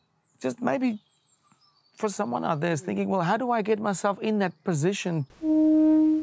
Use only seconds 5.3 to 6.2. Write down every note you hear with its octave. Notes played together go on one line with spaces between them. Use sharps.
D#4